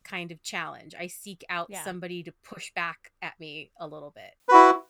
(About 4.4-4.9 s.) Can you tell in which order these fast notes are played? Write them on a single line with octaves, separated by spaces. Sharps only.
B4 F#4 E4